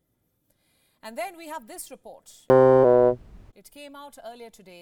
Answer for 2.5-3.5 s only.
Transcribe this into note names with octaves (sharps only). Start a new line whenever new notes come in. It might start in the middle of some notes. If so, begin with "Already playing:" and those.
Already playing: C3
B2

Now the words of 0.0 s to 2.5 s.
And then we have this report.